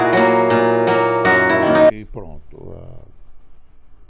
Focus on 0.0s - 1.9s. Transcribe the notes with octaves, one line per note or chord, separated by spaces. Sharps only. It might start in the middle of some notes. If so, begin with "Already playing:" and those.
Already playing: A#2 E4 F#4 G#4 A#4
F#3 A#3
A#2
F#3 A#3
F#2 F#4
E4
D#3 A#3
D#4